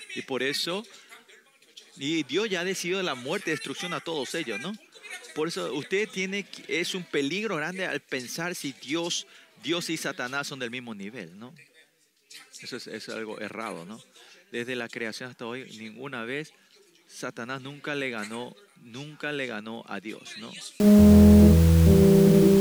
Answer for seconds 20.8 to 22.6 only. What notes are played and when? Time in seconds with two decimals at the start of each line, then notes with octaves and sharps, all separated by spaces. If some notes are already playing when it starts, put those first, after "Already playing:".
Already playing: G#3
20.98 E2
21.42 E3
21.87 G3
22.31 G3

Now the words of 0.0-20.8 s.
Y por eso, y Dios ya ha decidido la muerte destrucción a todos ellos, ¿no? Por eso usted tiene, es un peligro grande al pensar si Dios, Dios y Satanás son del mismo nivel, ¿no? Eso es, es algo errado, ¿no? Desde la creación hasta hoy, ninguna vez Satanás nunca le ganó, nunca le ganó a Dios, ¿no?